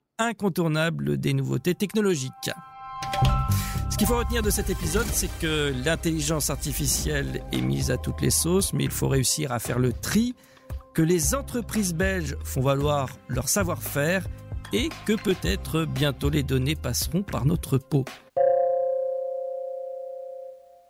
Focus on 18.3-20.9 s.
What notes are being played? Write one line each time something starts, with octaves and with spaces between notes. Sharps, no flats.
C5 C#5 F5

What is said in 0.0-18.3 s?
incontournable des nouveautés technologiques. Ce qu'il faut retenir de cet épisode, c'est que l'intelligence artificielle est mise à toutes les sauces, mais il faut réussir à faire le tri, que les entreprises belges font valoir leur savoir-faire et que peut-être bientôt les données passeront par notre peau.